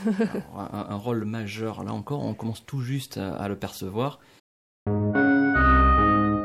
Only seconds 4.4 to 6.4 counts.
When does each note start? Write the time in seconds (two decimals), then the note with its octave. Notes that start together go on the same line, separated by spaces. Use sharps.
4.87 G#2
5.15 C#3 F#5
5.56 C2 D#5
5.98 G#2